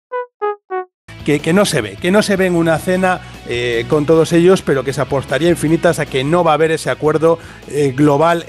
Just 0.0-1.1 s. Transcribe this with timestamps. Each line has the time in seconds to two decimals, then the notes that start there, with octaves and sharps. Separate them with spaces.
0.12 B4
0.42 G#4
0.71 F#4